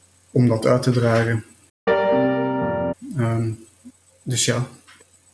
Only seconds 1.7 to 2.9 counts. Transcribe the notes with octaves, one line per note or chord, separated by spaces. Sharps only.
G3 A#4 D5
C3
A#3
F2